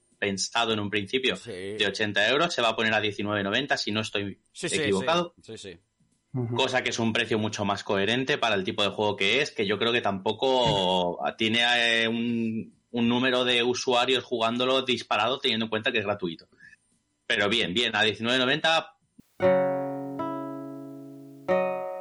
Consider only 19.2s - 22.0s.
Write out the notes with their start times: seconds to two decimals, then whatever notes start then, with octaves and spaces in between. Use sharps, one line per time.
19.40 C#3 F#3 F#5
20.19 E4
21.48 F#3 D#5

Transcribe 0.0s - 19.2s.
pensado en un principio Sí. de 80 euros. Se va a poner a 19,90 si no estoy Sí, sí, equivocado. Sí, sí. sí. Cosa que es un precio mucho más coherente para el tipo de juego que es, que yo creo que tampoco tiene eh, un, un número de usuarios jugándolo disparado teniendo en cuenta que es gratuito. Pero bien, bien, a 19.90